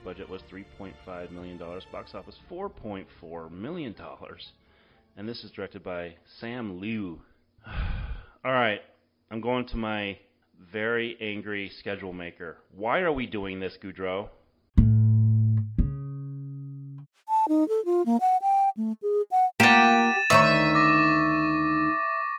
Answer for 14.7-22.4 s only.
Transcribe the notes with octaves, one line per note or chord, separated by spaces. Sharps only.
A2
C#3
A5
D#4
A4
F4
A#3
F#5
G5
A3
G#4
F#5
A#3 F4 G4 F#5 A6 D#7 E7
D2 D#3 C#5 E5 C#6
D6 A#6